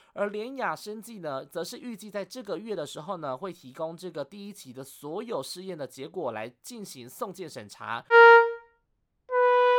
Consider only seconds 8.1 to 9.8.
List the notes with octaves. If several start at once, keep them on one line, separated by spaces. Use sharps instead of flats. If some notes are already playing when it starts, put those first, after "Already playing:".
Already playing: A#4
B4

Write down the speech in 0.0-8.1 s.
而联雅生技呢，则是预计在这个月的时候呢，会提供这个第一期的所有试验的结果来进行送件审查。